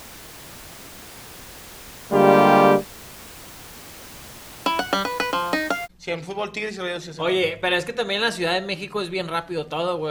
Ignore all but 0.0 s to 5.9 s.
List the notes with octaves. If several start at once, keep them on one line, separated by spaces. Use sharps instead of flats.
D3 G3 G#3 A#3 F4 G4
E4
F#5
G3
B4
B4
F3
D#4
F5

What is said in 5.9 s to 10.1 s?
Sí, en fútbol Tigres y Rayados se hace Oye, pero es que también en la Ciudad de México es bien rápido todo, güey.